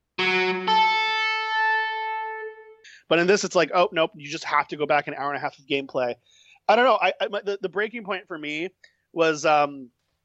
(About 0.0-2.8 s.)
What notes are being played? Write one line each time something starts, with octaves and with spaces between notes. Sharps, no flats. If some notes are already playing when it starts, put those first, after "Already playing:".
F#3
A4